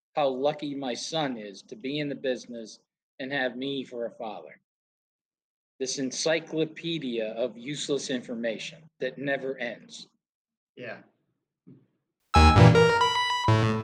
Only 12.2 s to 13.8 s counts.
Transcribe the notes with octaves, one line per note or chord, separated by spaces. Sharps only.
D#2 G#5 E6
G2 A#2 E3
A#4
B5
A2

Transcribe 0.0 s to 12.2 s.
how lucky my son is to be in the business and have me for a father? This encyclopedia of useless information that never ends. yeah.